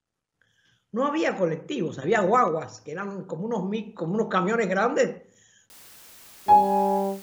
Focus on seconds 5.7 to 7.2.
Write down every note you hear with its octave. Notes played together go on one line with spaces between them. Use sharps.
G3 G#5